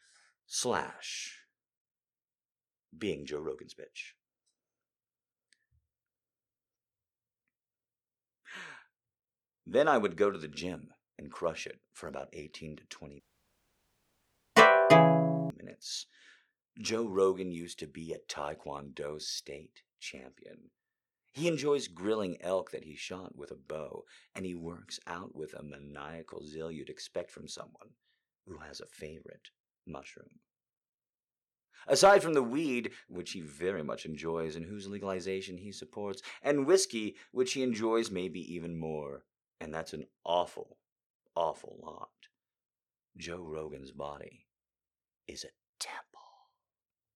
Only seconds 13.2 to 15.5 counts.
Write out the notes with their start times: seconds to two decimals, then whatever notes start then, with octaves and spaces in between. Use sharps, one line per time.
14.56 F#4 G4 B4 C5 D5 E5
14.90 C#3 E3 G#4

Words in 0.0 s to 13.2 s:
Slash being Joe Rogan's bitch. Then I would go to the gym and crush it for about 18 to 20